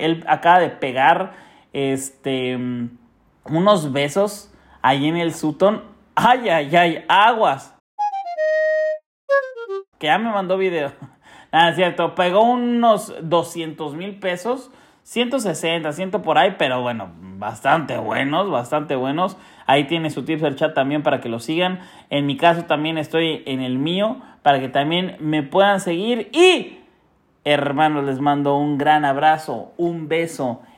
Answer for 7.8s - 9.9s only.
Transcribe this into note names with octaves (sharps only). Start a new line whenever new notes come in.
G#5
G5
F5
D#5
C#5
C5
A#4
G4